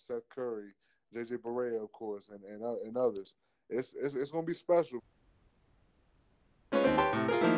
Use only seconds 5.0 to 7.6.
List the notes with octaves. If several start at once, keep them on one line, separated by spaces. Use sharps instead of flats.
G#3 C#4 F4 B4 C#5
D#2 C4
G4 B4 C#5 G5 A5 C6
A2 C3
F4 G#4 A#4
D#3 F3 A#3 D#4 E4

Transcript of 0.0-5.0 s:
Seth Curry, JJ Barea, of course, and and, uh, and others, it's, it's it's gonna be special,